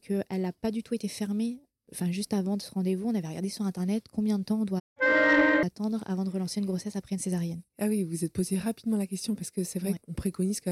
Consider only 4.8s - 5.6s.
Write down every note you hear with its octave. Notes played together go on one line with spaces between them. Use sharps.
D4 D#4 A#4 C5